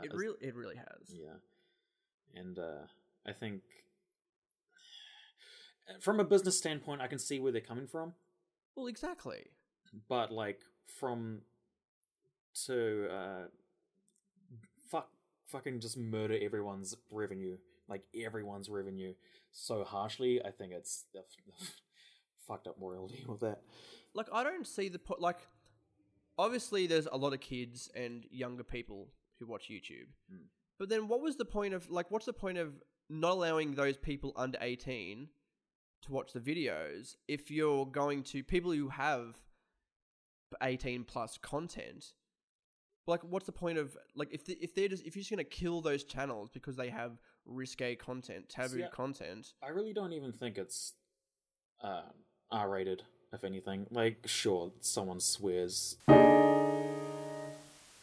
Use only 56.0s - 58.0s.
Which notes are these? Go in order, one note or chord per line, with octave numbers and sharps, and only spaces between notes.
D3 D#4 G#4 D5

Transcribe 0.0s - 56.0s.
It really, it really has. Yeah. And uh, I think from a business standpoint, I can see where they're coming from. Well, exactly. But like from to uh, fuck, fucking just murder everyone's revenue, like everyone's revenue, so harshly. I think it's fucked up morality with that. Like I don't see the po- like. Obviously, there's a lot of kids and younger people who watch YouTube. But then, what was the point of like? What's the point of not allowing those people under eighteen to watch the videos if you're going to people who have eighteen plus content? Like, what's the point of like if the, if they're just if you're just gonna kill those channels because they have risque content, taboo See, I- content? I really don't even think it's uh, R rated, if anything. Like, sure, someone swears,